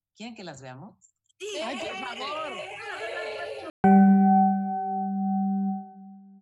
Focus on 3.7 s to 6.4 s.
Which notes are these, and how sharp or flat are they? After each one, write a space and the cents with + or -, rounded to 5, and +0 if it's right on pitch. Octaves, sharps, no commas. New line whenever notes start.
G3 +0 F#5 +45